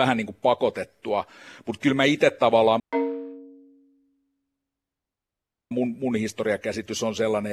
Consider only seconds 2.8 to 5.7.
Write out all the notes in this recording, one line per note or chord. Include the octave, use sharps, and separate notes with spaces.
C#4 A#4 E5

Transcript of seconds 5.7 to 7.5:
mun, mun historiakäsitys on sellainen,